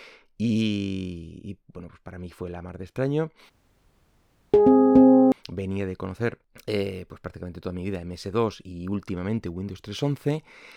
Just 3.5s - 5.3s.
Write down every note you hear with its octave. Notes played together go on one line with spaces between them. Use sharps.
G#4
C4
C4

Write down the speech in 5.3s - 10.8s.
Venía de conocer eh, pues prácticamente toda mi vida MS2 y últimamente Windows 3.11.